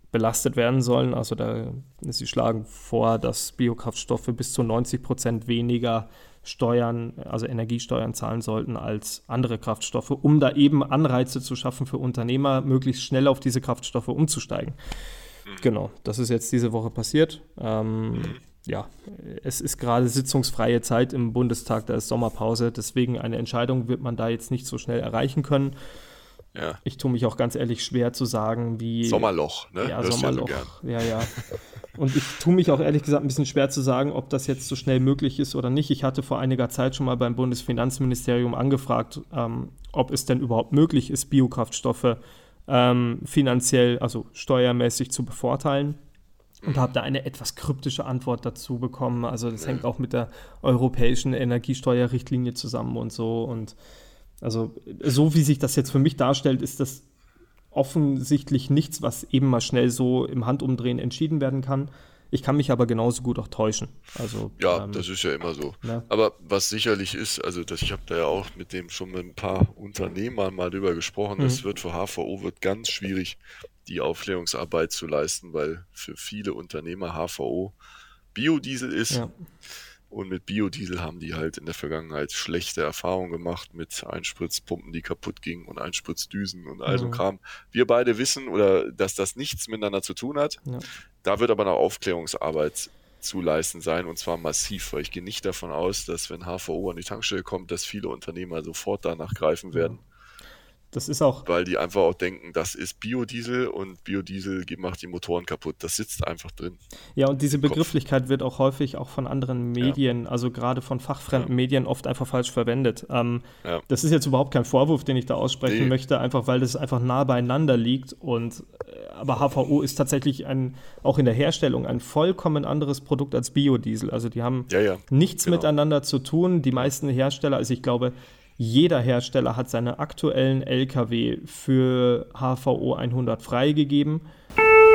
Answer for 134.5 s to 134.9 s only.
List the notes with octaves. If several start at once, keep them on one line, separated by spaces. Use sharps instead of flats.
A4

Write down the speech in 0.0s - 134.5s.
belastet werden sollen. Also da, sie schlagen vor, dass Biokraftstoffe bis zu 90 Prozent weniger Steuern, also Energiesteuern zahlen sollten als andere Kraftstoffe, um da eben Anreize zu schaffen für Unternehmer, möglichst schnell auf diese Kraftstoffe umzusteigen. Mhm. Genau, das ist jetzt diese Woche passiert. Ähm, mhm. ja, es ist gerade sitzungsfreie Zeit im Bundestag, da ist Sommerpause, deswegen eine Entscheidung wird man da jetzt nicht so schnell erreichen können. Ja. Ich tue mich auch ganz ehrlich schwer zu sagen, wie. Sommerloch, ne? Ja, Hörst Sommerloch. Ja, ja. Und ich tue mich auch ehrlich gesagt ein bisschen schwer zu sagen, ob das jetzt so schnell möglich ist oder nicht. Ich hatte vor einiger Zeit schon mal beim Bundesfinanzministerium angefragt, ähm, ob es denn überhaupt möglich ist, Biokraftstoffe ähm, finanziell, also steuermäßig zu bevorteilen. Und habe da eine etwas kryptische Antwort dazu bekommen. Also das hängt auch mit der europäischen Energiesteuerrichtlinie zusammen und so. Und also so wie sich das jetzt für mich darstellt, ist das offensichtlich nichts, was eben mal schnell so im Handumdrehen entschieden werden kann. Ich kann mich aber genauso gut auch täuschen. Also, ja, ähm, das ist ja immer so. Ja. Aber was sicherlich ist, also das, ich habe da ja auch mit dem schon mit ein paar Unternehmern mal drüber gesprochen, es mhm. wird für HVO wird ganz schwierig, die Aufklärungsarbeit zu leisten, weil für viele Unternehmer HVO Biodiesel ist. Ja. Und mit Biodiesel haben die halt in der Vergangenheit schlechte Erfahrungen gemacht mit Einspritzpumpen, die kaputt gingen und Einspritzdüsen und all so mhm. Kram. Wir beide wissen oder dass das nichts miteinander zu tun hat. Ja. Da wird aber noch Aufklärungsarbeit zu leisten sein und zwar massiv, weil ich gehe nicht davon aus, dass wenn HVO an die Tankstelle kommt, dass viele Unternehmer sofort danach greifen werden. Ja das ist auch. Weil die einfach auch denken, das ist Biodiesel und Biodiesel macht die Motoren kaputt. Das sitzt einfach drin. Ja, und diese Begrifflichkeit Kopf. wird auch häufig auch von anderen Medien, ja. also gerade von fachfremden ja. Medien, oft einfach falsch verwendet. Ähm, ja. Das ist jetzt überhaupt kein Vorwurf, den ich da aussprechen nee. möchte, einfach weil das einfach nah beieinander liegt. Und äh, aber HVO ist tatsächlich ein, auch in der Herstellung ein vollkommen anderes Produkt als Biodiesel. Also die haben nichts genau. miteinander zu tun. Die meisten Hersteller, also ich glaube, jeder Hersteller hat seine aktuellen Lkw für HVO 100 freigegeben.